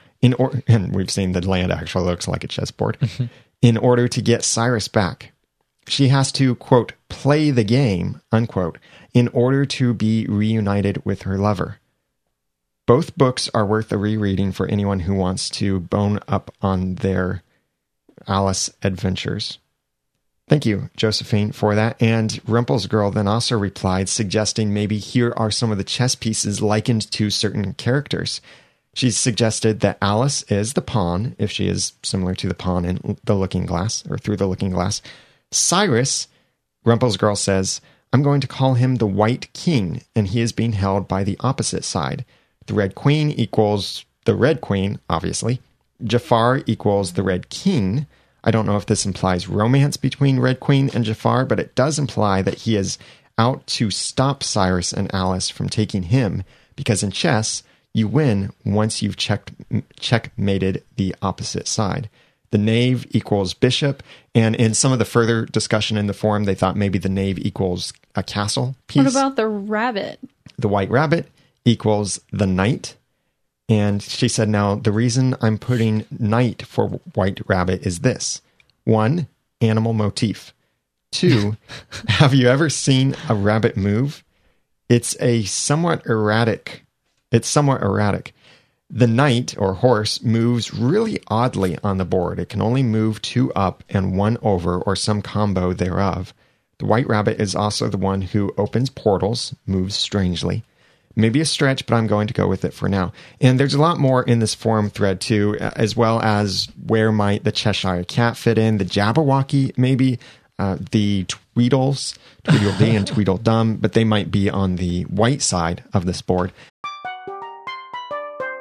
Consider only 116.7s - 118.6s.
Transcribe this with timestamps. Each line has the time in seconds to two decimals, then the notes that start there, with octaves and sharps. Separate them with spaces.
116.84 D6
117.05 F#5
117.27 G4
117.42 A#5
117.67 C6
117.94 B5
118.11 D5
118.40 C5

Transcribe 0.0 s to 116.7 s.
in or- and we've seen the land actually looks like a chessboard, mm-hmm. in order to get Cyrus back. She has to, quote, play the game, unquote, in order to be reunited with her lover. Both books are worth a rereading for anyone who wants to bone up on their Alice adventures. Thank you, Josephine, for that. And Rumple's Girl then also replied, suggesting maybe here are some of the chess pieces likened to certain characters. She suggested that Alice is the pawn, if she is similar to the pawn in the looking glass or through the looking glass. Cyrus, Rumple's Girl says, I'm going to call him the White King, and he is being held by the opposite side. The Red Queen equals the Red Queen, obviously. Jafar equals the Red King. I don't know if this implies romance between Red Queen and Jafar, but it does imply that he is out to stop Cyrus and Alice from taking him, because in chess, you win once you've checked, checkmated the opposite side. The knave equals bishop. And in some of the further discussion in the forum, they thought maybe the knave equals a castle piece. What about the rabbit? The white rabbit equals the knight. And she said, now the reason I'm putting knight for white rabbit is this one, animal motif. Two, have you ever seen a rabbit move? It's a somewhat erratic. It's somewhat erratic. The knight or horse moves really oddly on the board. It can only move two up and one over or some combo thereof. The white rabbit is also the one who opens portals, moves strangely. Maybe a stretch, but I'm going to go with it for now. And there's a lot more in this forum thread too, as well as where might the Cheshire Cat fit in, the Jabberwocky maybe, uh, the Tweedles, Tweedledee and Tweedledum, but they might be on the white side of this board